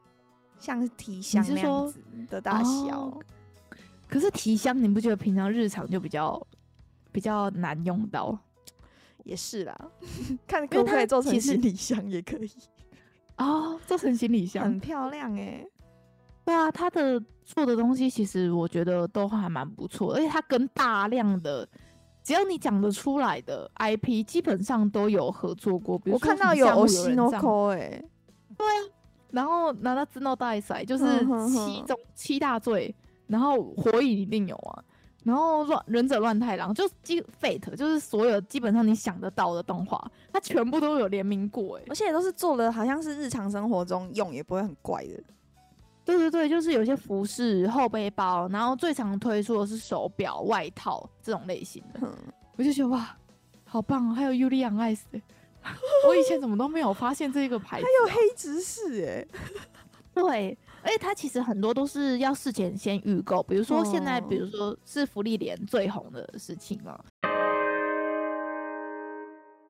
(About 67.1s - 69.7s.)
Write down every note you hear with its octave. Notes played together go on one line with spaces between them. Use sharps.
D#4 G#4 C5 D5 D#5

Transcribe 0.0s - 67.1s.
像提箱那样子的大小。哦、可是提箱你不觉得平常日常就比较比较难用到？也是啦，看可不可以做成行李箱也可以。哦，做成行李箱很漂亮哎、欸。对啊，它的做的东西其实我觉得都还蛮不错，而且它跟大量的。只要你讲得出来的 IP，基本上都有合作过。比如说我看到有 Oshinoko 哎，对啊，然后拿到 Natsu no Taisai 就是 七宗七大罪，然后火影一定有啊，然后乱忍者乱太郎就基 Fate 就是所有基本上你想得到的动画，它全部都有联名过哎，而且都是做的好像是日常生活中用，也不会很怪的。对对对，就是有些服饰、后背包，然后最常推出的是手表、外套这种类型的，嗯、我就觉得哇，好棒哦！还有 u l i a n Ice，我以前怎么都没有发现这个牌子，啊，还有黑执事哎，对，而且它其实很多都是要事前先预购，比如说现在，比如说是芙莉莲最红的事情嘛，